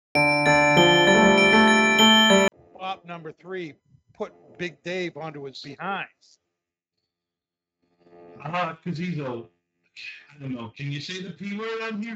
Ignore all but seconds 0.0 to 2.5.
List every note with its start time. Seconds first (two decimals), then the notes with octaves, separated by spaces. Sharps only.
0.15 D3 D7
0.46 D3 A6
0.77 F3 G7
1.07 G3 A6
1.15 A3
1.23 G3
1.38 D7
1.53 A3
1.68 A6
1.99 A3 G7
2.30 G3 A6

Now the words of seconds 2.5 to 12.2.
op number three put Big Dave onto his behind? Uh, because he's a, I don't know. Can you say the p word on here?